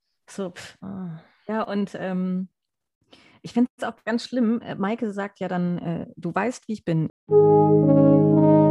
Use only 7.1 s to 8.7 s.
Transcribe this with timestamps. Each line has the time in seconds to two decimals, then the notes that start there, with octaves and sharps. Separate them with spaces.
7.30 G#2 D#3 G#3 G#4
7.82 C#4
8.33 D#4